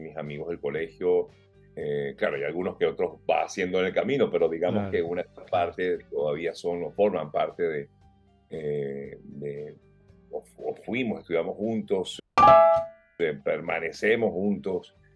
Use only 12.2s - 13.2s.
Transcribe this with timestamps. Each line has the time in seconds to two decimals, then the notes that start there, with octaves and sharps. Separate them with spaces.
12.38 D6
12.42 G#5
12.47 E5